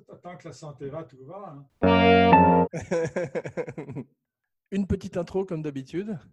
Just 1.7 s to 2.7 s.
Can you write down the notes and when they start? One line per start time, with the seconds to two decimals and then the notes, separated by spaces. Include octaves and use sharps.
1.83 F#2 A#3
2.32 F2 C#3 A#4 A5